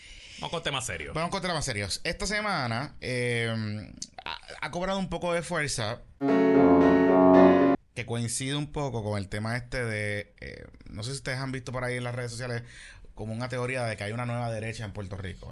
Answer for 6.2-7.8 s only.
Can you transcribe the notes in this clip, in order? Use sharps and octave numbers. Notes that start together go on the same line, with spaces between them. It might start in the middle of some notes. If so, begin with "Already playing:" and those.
Already playing: C#3
F#3 A3
F2 C#3
F#3 A3
F#2 C#3
F#3 B3 D4 F4
C#3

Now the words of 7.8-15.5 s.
que coincide un poco con el tema este de. eh, no sé si ustedes han visto por ahí en las redes sociales como una teoría de que hay una nueva derecha en Puerto Rico.